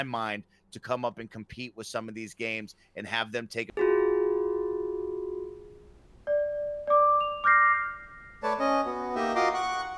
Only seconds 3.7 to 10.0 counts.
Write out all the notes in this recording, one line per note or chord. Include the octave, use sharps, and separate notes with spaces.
F4 F#4 G#4
D5
D5 D6
F7
D6 F6 G6 A#6 C7
A3 B4 C#5 D5 A5
C#4 D#5
B3 F#4
A#3 D#4 G4 D#5 E5
F4 F#4 D#5 A#5 C6 D6
F#5 C#6 F#6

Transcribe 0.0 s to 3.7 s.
mind to come up and compete with some of these games and have them take